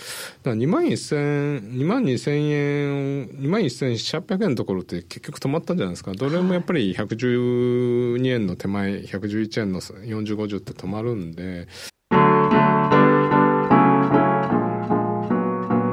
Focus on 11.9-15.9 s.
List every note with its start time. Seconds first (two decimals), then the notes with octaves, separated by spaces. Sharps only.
12.11 D3 F#3 A3
12.51 D3 F#3 A3
12.91 D3 G3 B3 D4
13.31 D3 G3 B3 D4
13.70 C#3 F#3 A3 C#4 E4
14.11 C#3 F#3 A3 C#4 E4
14.50 A#2 F3 G#3
14.90 A#2 F3 G#3
15.30 A#2 F#3 B3
15.70 A#2 F#3 B3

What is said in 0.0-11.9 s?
だ2万1000、2万2000円、2万1800円のところって結局止まったんじゃないですか。ドル円もやっぱり112円の手前、111円の40、50って止まるんで、